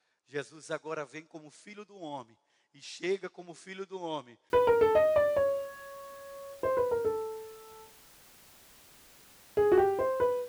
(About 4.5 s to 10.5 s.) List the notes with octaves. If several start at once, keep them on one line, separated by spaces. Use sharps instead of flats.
B4
A#4
A4
D#5
D5
C#5
C5
B4
A#4
A4
G#4
F#4
G4
C5
B4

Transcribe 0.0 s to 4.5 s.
Jesus agora vem como filho do homem e chega como filho do homem.